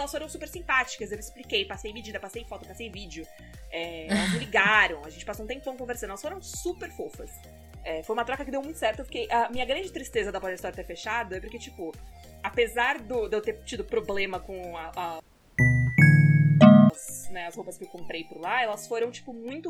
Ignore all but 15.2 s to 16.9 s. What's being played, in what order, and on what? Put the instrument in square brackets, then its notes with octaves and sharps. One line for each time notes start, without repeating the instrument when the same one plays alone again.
[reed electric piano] D2 B2 [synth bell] B6
[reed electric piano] A2 D3 E3 [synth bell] G#6 C#7
[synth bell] G#3 A#3 D#5